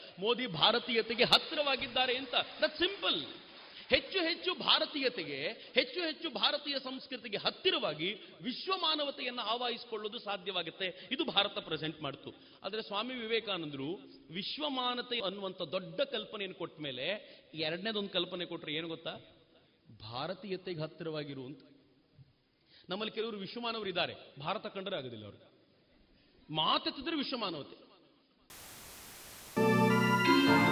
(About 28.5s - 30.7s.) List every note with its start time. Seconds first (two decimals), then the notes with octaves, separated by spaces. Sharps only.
29.57 B2 F#3 A3 A4 D5
29.90 B5 F6
30.26 C4 C#4 F4 C5
30.47 A2 D3 F3 A#5 F6 G6